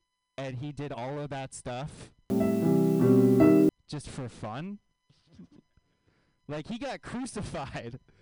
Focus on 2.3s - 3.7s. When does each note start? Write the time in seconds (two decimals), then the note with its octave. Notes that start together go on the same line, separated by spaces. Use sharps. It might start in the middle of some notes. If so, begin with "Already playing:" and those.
Already playing: A2 G3 C4
2.40 E5
2.60 C3 E3 G3
3.00 B2 G3 C4
3.40 D#3 G3 C4 E5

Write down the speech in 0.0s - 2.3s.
and he did all of that stuff